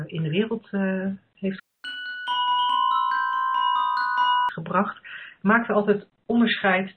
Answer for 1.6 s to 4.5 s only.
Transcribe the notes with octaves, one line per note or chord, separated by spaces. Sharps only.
F#6 F#7
F#6
B5 G7
B5
G7
C6 F#7
E6
G6
C6
B5
D#6
F#6
B5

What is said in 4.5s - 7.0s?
gebracht, maakte altijd onderscheid